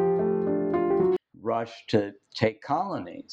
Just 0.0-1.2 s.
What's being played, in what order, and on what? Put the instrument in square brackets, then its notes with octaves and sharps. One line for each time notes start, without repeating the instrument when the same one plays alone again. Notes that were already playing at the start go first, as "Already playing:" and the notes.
Already playing: [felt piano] F3 F4 [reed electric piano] G4
[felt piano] A3
D4
F4
[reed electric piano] G4
[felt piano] F#3 [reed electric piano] F#4